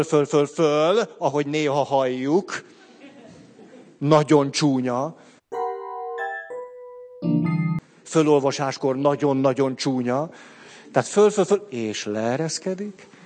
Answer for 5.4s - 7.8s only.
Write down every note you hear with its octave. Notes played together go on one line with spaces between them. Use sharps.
G4 A#4 F#5 B5 C6
E5 G5 G#6 A6
B4
C#3 E3 F3 A#3 D4
D3 E3 G3 A5 D#6 C7